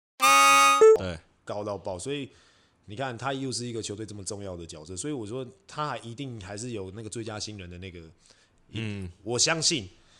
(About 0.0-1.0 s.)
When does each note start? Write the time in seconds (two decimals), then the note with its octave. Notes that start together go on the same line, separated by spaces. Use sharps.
0.23 C#4 D#6
0.81 A4